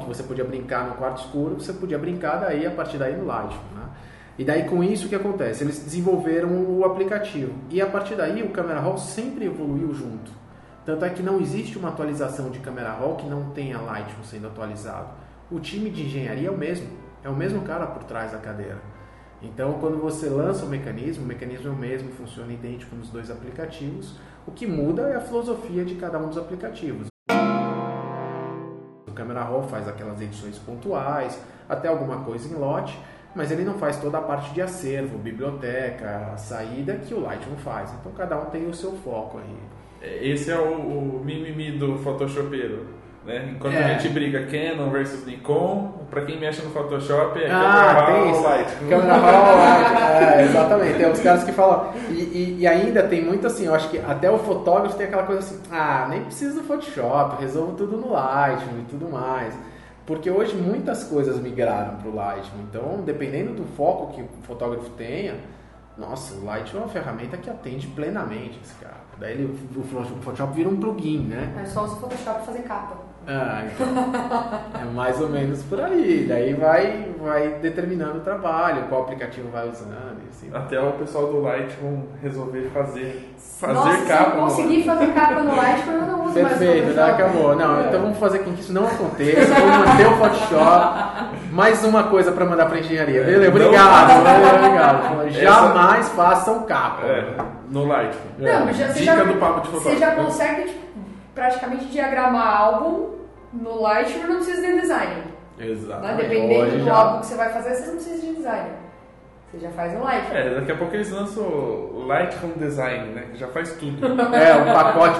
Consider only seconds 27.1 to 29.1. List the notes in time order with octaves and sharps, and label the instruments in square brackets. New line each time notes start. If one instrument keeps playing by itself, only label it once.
[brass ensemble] C3 E3 [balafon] G3 G#3 [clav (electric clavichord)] A#3 [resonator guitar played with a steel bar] C#4 E4 F4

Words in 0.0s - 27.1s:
que você podia brincar no quarto escuro, você podia brincar daí a partir daí no Lightroom. Né? E daí com isso o que acontece? Eles desenvolveram o aplicativo, e a partir daí o Camera Raw sempre evoluiu junto. Tanto é que não existe uma atualização de Camera Raw que não tenha Lightroom sendo atualizado. O time de engenharia é o mesmo, é o mesmo cara por trás da cadeira. Então, quando você lança o mecanismo, o mecanismo é o mesmo, funciona idêntico nos dois aplicativos. O que muda é a filosofia de cada um dos aplicativos.